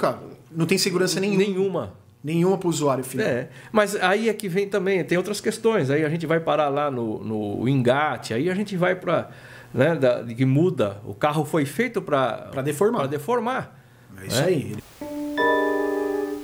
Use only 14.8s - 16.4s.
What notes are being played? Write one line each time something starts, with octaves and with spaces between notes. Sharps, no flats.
D4
D4 G4 G#4 A#4 D#5 B5 A6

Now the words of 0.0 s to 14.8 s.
cara, não tem segurança nenhuma. Nenhuma. Nenhuma para o usuário final. É, mas aí é que vem também, tem outras questões. Aí a gente vai parar lá no, no engate, aí a gente vai para. Né, da, que muda. O carro foi feito para. Para deformar. Para deformar. É isso né? aí.